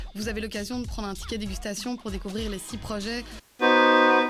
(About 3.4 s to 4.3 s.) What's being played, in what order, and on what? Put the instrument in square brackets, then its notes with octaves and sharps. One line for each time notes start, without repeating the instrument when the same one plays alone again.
[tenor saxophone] B3 [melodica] D#4 F#4 C5